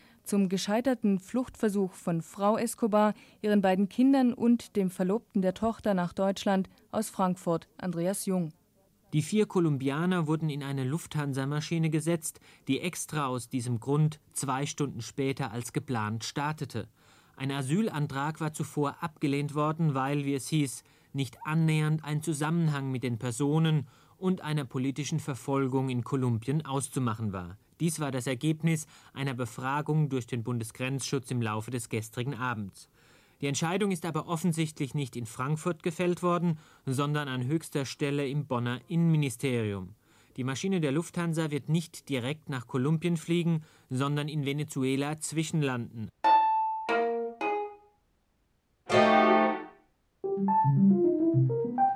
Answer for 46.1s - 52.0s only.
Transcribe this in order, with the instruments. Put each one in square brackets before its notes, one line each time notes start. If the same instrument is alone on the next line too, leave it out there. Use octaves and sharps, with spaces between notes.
[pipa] A5
A#3
G#4
[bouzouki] F3 A3 D#4 [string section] F#4 G4 A4
[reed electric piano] G4
G3
A5
C#3
G3
F4
D#4
E4
C3
A#4
B3
G5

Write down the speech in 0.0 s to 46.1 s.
Zum gescheiterten Fluchtversuch von Frau Escobar, ihren beiden Kindern und dem Verlobten der Tochter nach Deutschland aus Frankfurt, Andreas Jung. Die vier Kolumbianer wurden in eine Lufthansa-Maschine gesetzt, die extra aus diesem Grund zwei Stunden später als geplant startete. Ein Asylantrag war zuvor abgelehnt worden, weil, wie es hieß, nicht annähernd ein Zusammenhang mit den Personen und einer politischen Verfolgung in Kolumbien auszumachen war. Dies war das Ergebnis einer Befragung durch den Bundesgrenzschutz im Laufe des gestrigen Abends. Die Entscheidung ist aber offensichtlich nicht in Frankfurt gefällt worden, sondern an höchster Stelle im Bonner Innenministerium. Die Maschine der Lufthansa wird nicht direkt nach Kolumbien fliegen, sondern in Venezuela zwischenlanden.